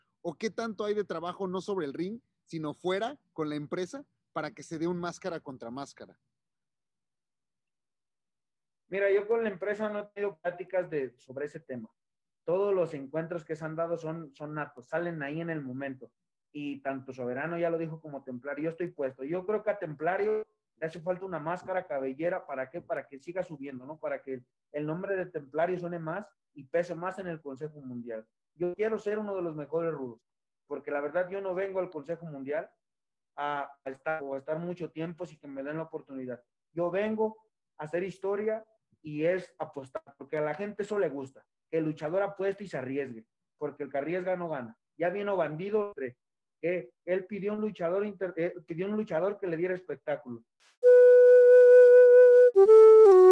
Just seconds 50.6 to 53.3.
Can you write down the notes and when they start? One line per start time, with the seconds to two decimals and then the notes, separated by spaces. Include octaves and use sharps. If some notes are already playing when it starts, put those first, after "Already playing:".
50.84 B4
52.55 G4
52.67 A4
53.06 G4
53.12 F#4